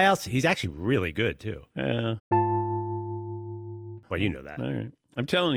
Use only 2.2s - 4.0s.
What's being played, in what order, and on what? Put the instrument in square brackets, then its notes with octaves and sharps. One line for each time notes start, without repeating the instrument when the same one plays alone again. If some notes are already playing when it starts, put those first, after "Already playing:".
[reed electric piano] G#2 F4 A5